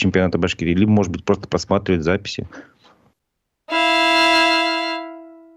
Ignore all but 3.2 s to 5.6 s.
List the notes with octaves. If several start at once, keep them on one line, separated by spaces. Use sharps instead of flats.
E4 F5